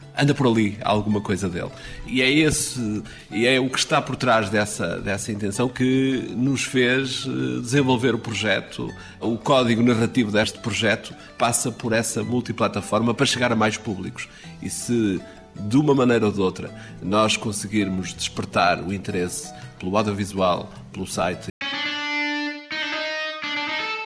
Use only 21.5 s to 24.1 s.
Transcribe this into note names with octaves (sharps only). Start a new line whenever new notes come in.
C#4
D4
D4
D#4
D4
D#4
D4
D4
D#4
A4